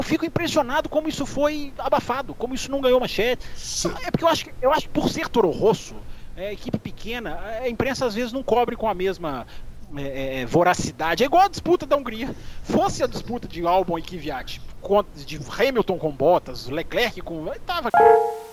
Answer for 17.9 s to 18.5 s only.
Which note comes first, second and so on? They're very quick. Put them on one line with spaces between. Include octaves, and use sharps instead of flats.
F5 G#5 A4 A#4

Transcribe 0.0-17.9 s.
fico impressionado como isso foi abafado, como isso não ganhou manchete. É porque eu acho que eu acho por ser Toro Rosso, é, equipe pequena, a imprensa às vezes não cobre com a mesma é, é, é, voracidade. É igual a disputa da Hungria. Fosse a disputa de Albon e Kvyat, de Hamilton com Bottas, Leclerc com. Tava